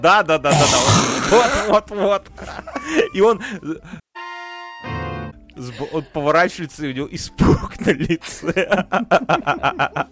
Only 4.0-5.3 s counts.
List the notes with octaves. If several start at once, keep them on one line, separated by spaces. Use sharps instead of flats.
F4 A#5
E2 A2 D3 B3 F4 F#4 C5